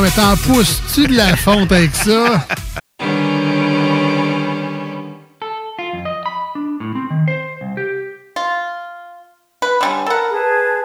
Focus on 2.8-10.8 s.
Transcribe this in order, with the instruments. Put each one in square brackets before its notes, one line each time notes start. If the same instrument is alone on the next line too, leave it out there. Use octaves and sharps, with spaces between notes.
[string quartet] D3 D#3 G3 B3 C#4
[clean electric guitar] A4
F4
F2
D#5
B5
D4
A2
C4
D#3
C5
C2
G4
[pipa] F4
B4
D3 G3 C#4
[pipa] A4 F#5 [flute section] A#4 B5
[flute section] G#4 B4 A5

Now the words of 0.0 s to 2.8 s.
mais t'en pousses-tu de la fonte avec ça?